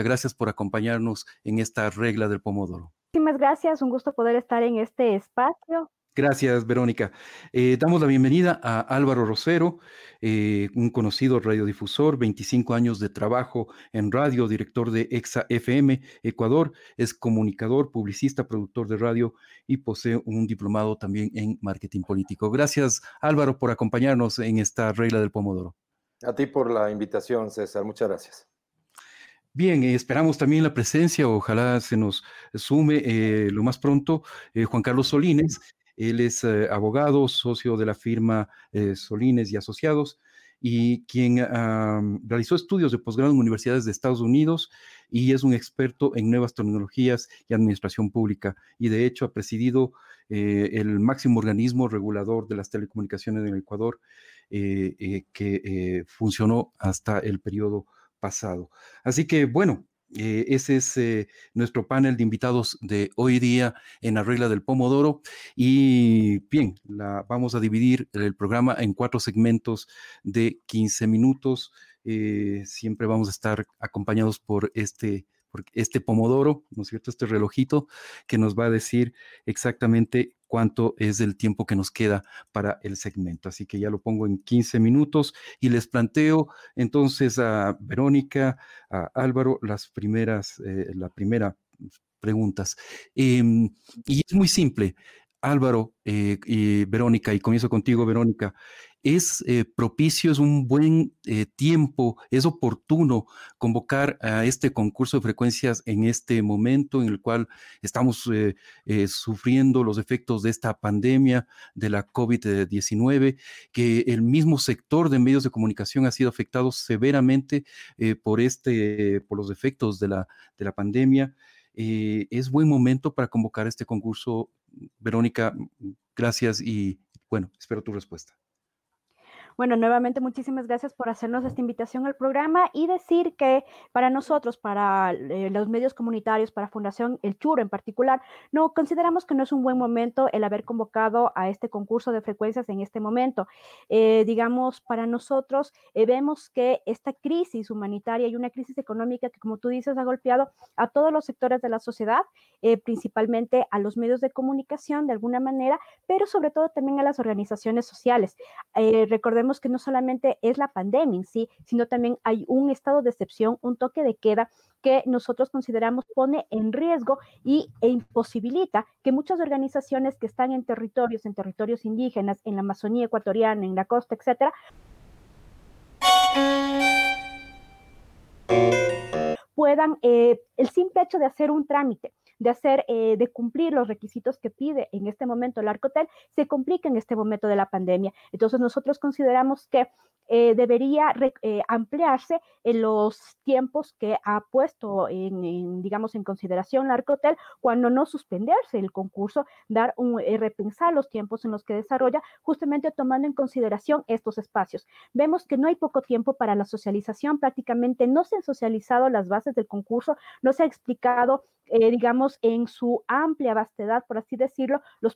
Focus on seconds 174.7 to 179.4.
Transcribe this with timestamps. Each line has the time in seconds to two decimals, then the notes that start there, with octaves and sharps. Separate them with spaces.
176.02 F#5 C#6
176.34 C#4
176.80 G5
178.49 F#2 A#2
178.72 B4 C5
178.89 A#5
179.13 D#2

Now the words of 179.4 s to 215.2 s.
puedan, eh, el simple hecho de hacer un trámite, de hacer, eh, de cumplir los requisitos que pide en este momento el Arcotel, se complica en este momento de la pandemia. Entonces nosotros consideramos que eh, debería eh, ampliarse en los tiempos que ha puesto en, digamos, en consideración la Arcotel, cuando no suspenderse el concurso, dar un, repensar los tiempos en los que desarrolla, justamente tomando en consideración estos espacios. Vemos que no hay poco tiempo para la socialización, prácticamente no se han socializado las bases del concurso, no se ha explicado eh, digamos, en su amplia vastedad, por así decirlo, los